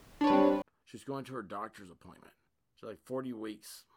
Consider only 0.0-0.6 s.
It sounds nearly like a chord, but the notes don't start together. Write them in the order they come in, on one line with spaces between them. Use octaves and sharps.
D4 C#5 B4 G3 C4